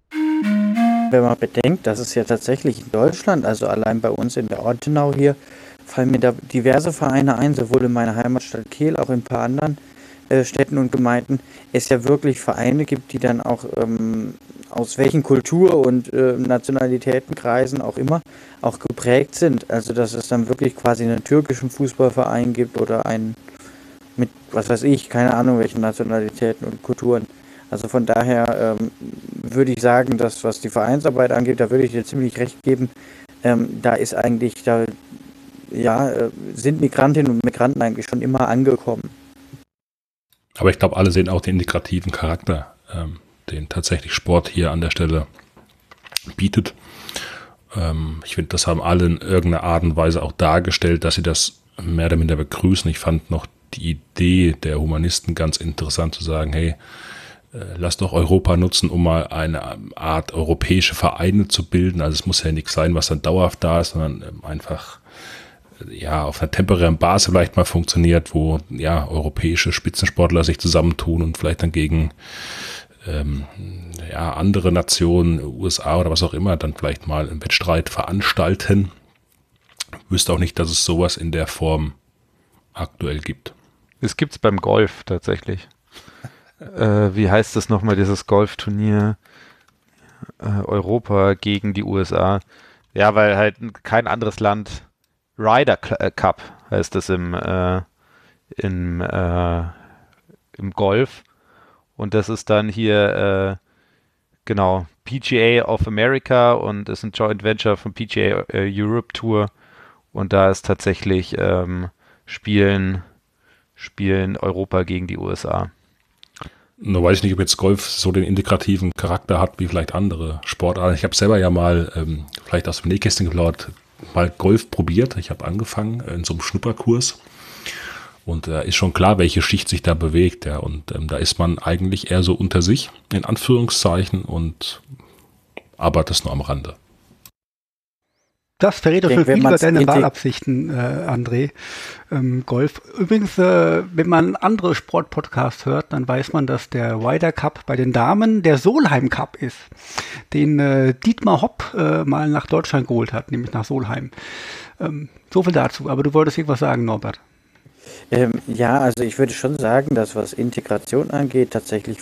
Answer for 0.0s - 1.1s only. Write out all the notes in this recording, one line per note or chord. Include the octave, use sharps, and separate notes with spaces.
D#4
G#3
A#3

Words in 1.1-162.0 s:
wenn man bedenkt, dass es ja tatsächlich in Deutschland, also allein bei uns in der Ortenau hier, fallen mir da diverse Vereine ein, sowohl in meiner Heimatstadt Kehl, auch in ein paar anderen äh, Städten und Gemeinden, es ja wirklich Vereine gibt, die dann auch ähm, aus welchen Kultur- und äh, Nationalitätenkreisen auch immer auch geprägt sind. Also dass es dann wirklich quasi einen türkischen Fußballverein gibt oder einen mit, was weiß ich, keine Ahnung, welchen Nationalitäten und Kulturen. Also von daher ähm, würde ich sagen, dass was die Vereinsarbeit angeht, da würde ich dir ziemlich recht geben. Ähm, da ist eigentlich, da ja, äh, sind Migrantinnen und Migranten eigentlich schon immer angekommen. Aber ich glaube, alle sehen auch den integrativen Charakter, ähm, den tatsächlich Sport hier an der Stelle bietet. Ähm, ich finde, das haben alle in irgendeiner Art und Weise auch dargestellt, dass sie das mehr oder minder begrüßen. Ich fand noch die Idee der Humanisten ganz interessant zu sagen, hey, äh, lass doch Europa nutzen, um mal eine Art europäische Vereine zu bilden. Also es muss ja nichts sein, was dann dauerhaft da ist, sondern ähm, einfach äh, ja auf einer temporären Basis vielleicht mal funktioniert, wo ja europäische Spitzensportler sich zusammentun und vielleicht dann gegen ähm, ja, andere Nationen, USA oder was auch immer, dann vielleicht mal einen Wettstreit veranstalten. Ich wüsste auch nicht, dass es sowas in der Form aktuell gibt. Es gibt es beim Golf tatsächlich. äh, wie heißt das nochmal, dieses Golfturnier? Äh, Europa gegen die USA. Ja, weil halt kein anderes Land Ryder äh, Cup heißt das im, äh, im, äh, im Golf. Und das ist dann hier, äh, genau, PGA of America und ist ein Joint Venture von PGA Europe Tour. Und da ist tatsächlich ähm, Spielen spielen Europa gegen die USA. Nur weiß ich nicht, ob jetzt Golf so den integrativen Charakter hat wie vielleicht andere Sportarten. Ich habe selber ja mal, ähm, vielleicht aus dem Nähkästchen geplaudert, mal Golf probiert. Ich habe angefangen in so einem Schnupperkurs. Und da äh, ist schon klar, welche Schicht sich da bewegt. Ja. Und ähm, da ist man eigentlich eher so unter sich, in Anführungszeichen, und aber das nur am Rande. Das verrät doch schon viel über deine Wahlabsichten, äh, André. Ähm, Golf. Übrigens, äh, wenn man andere Sportpodcasts hört, dann weiß man, dass der Ryder Cup bei den Damen der Solheim Cup ist, den äh, Dietmar Hopp äh, mal nach Deutschland geholt hat, nämlich nach Solheim. Ähm, so viel dazu. Aber du wolltest irgendwas sagen, Norbert. Ähm, ja, also ich würde schon sagen, dass was Integration angeht, tatsächlich